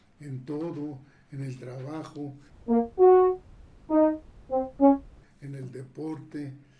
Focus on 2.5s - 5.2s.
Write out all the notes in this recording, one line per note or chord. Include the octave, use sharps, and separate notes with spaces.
A#3
F#4
D#4
C4
C#4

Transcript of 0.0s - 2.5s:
en todo en el trabajo